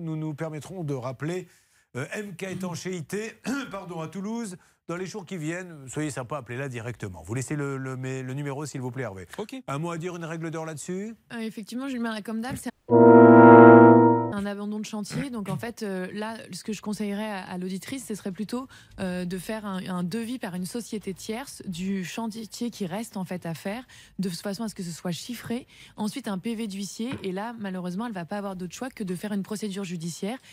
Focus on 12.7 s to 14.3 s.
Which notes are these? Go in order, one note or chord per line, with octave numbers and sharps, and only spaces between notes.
A#2 B3 E4 A#4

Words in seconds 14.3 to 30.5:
un abandon de chantier. Donc en fait, euh, là, ce que je conseillerais à, à l'auditrice, ce serait plutôt euh, de faire un, un devis par une société tierce du chantier qui reste en fait à faire, de façon à ce que ce soit chiffré. Ensuite, un PV d'huissier. Et là, malheureusement, elle va pas avoir d'autre choix que de faire une procédure judiciaire,